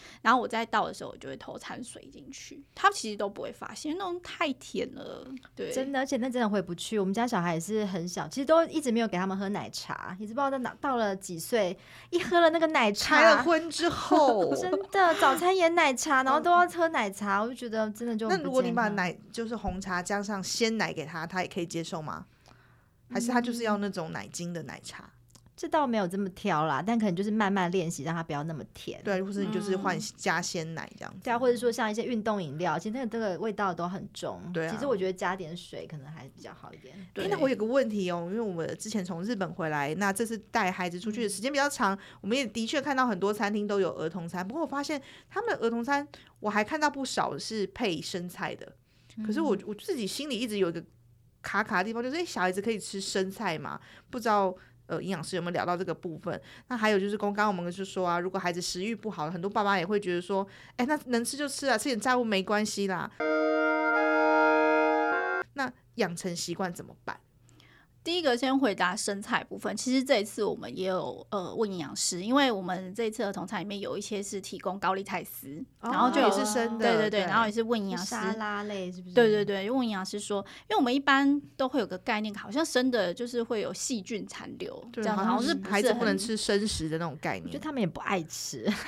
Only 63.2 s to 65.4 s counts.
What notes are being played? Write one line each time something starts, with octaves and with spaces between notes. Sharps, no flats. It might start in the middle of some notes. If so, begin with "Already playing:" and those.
Already playing: D#4 A#4 F5
D#4 A#4 F5 G#5
F#4 C5 F5